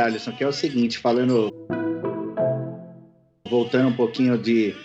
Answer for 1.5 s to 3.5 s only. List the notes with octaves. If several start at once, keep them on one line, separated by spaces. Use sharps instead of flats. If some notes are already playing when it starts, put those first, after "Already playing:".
Already playing: A2 E4 B4
A2 F3 B3 E4 B4
C3 F3 A3 E4
C3 F3 A3 E4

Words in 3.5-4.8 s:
voltando um pouquinho de